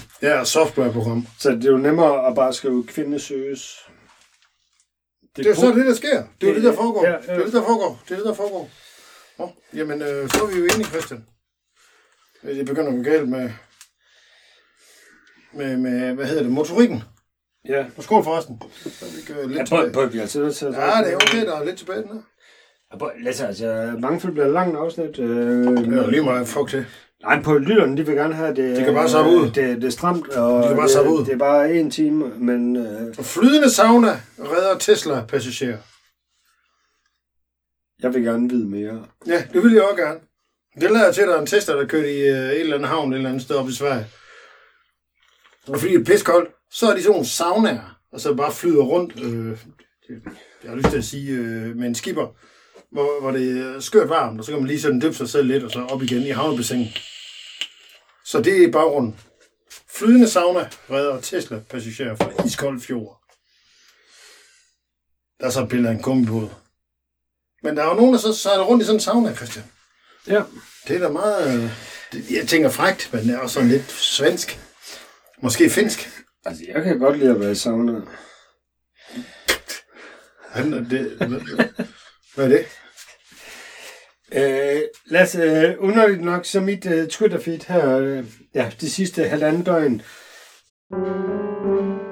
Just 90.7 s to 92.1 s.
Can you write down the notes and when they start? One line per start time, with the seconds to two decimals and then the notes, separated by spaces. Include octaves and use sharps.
90.92 F#3 G3
91.28 G#3
91.64 G3 A3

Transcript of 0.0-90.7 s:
Ja, og softwareprogram. Så det er jo nemmere at bare skrive kvinde søges. Det er jo så det, der sker. Det er jo det, der foregår. Ja, ja. Det er det, der foregår. Det er det, der foregår. Nå, jamen, øh, så er vi jo enige, Christian. Øh, Det begynder at gå galt med, med, med, hvad hedder det, motorikken. Ja. Og skål forresten. Så er vi øh, lidt Ja, tilbage. på, på, bliver altså nødt til at... Ja, det er okay, der er lidt tilbage den her. Ja, på, lad os altså, mange film bliver langt afsnit. Øh, Det er lige meget fuck til. Nej, på lytterne, de vil gerne have det... De kan bare zappe ud. Det, det er stramt, og De kan bare det, ud. det er bare en time, men... Øh, Og flydende sauna redder Tesla-passagerer. jeg vil gerne vide mere. Ja, det vil jeg også gerne. Det lader til, at der er en tester, der kørte i øh, et eller andet havn et eller andet sted op i Sverige. Og fordi det er piskoldt, så er de sådan nogle saunaer, og så bare flyder rundt, øh, jeg har lyst til at sige, øh, med en skipper, hvor, hvor det er skørt varmt, og så kan man lige sådan dyppe sig selv lidt, og så op igen i havnebassinet. Så det er baggrunden. Flydende sauna redder Tesla-passagerer fra iskold fjord. Der er så et billede af en gummibåd. Men der er jo nogen, der så sejler rundt i sådan en sauna, Christian. Ja. Det er da meget... øh, Jeg tænker frægt, men det er også sådan lidt svensk. Måske finsk. Altså, jeg kan godt lide at være i sauna. Han, er det, hvad er det? Øh, lad os, øh, underligt nok, så mit øh, Twitter-feed her, øh, ja, de sidste halvanden døgn,